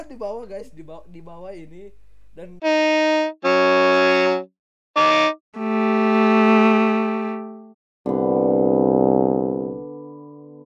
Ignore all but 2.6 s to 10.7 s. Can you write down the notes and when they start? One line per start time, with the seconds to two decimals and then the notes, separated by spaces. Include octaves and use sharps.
2.65 D#4
3.45 F#3 C#4
4.97 D#4 D6
5.59 A3 G4
8.06 C2 D3 B3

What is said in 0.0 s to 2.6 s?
di bawah guys di bawah di bawah ini dan